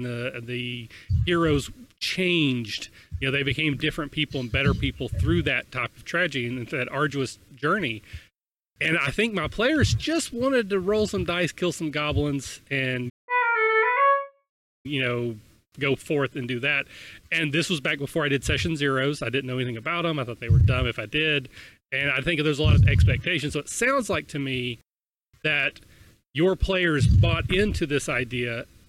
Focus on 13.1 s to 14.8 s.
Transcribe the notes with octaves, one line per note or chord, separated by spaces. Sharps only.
B4
A#4
A4
A4
B4
C#5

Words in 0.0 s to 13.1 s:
the the heroes changed. You know, they became different people and better people through that type of tragedy and that arduous journey. And I think my players just wanted to roll some dice, kill some goblins, and